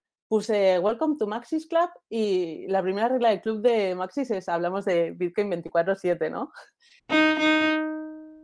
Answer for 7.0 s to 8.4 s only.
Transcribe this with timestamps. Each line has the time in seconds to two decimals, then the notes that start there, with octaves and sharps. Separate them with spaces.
7.10 D#4
7.39 D#4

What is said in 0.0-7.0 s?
puse Welcome to Maxis Club y la primera regla del club de Maxis es hablamos de Bitcoin 24/7, ¿no?